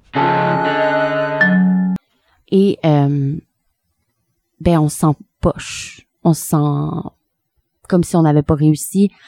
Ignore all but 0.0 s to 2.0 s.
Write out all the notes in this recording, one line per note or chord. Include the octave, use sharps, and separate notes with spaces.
C#3 F3 C#4 G#4 A4 D#5 F#6
D3
F#3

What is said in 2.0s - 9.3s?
et euh, ben on se sent poche. On se sent comme si on n'avait pas réussi,